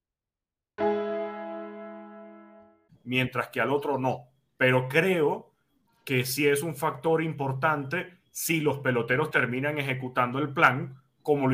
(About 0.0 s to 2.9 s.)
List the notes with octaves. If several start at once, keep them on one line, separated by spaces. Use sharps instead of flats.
G#3 E4 G#4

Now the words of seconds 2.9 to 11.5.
mientras que al otro no. Pero creo que sí es un factor importante si los peloteros terminan ejecutando el plan como lo